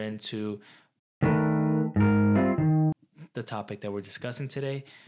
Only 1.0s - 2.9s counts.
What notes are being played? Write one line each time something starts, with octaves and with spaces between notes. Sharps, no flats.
D#3 A3 D4 A#4 B4
G#2 A#4
G3 C4 E4 F4
D#3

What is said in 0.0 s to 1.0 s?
into